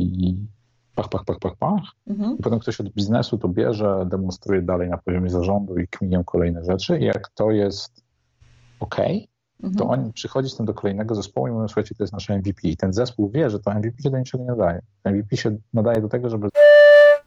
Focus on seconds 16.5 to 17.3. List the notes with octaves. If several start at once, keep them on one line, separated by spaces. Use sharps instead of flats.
D5